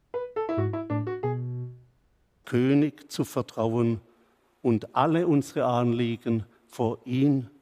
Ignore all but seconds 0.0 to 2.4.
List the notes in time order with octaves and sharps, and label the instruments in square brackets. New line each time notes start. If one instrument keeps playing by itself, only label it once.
[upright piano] B4
A4
E4
[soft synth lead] G#2 [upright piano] F#4
[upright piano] E4
[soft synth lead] A2 [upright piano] D4
[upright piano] F#4
[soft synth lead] B2 [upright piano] G#4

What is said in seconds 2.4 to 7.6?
König zu vertrauen und alle unsere Anliegen vor ihn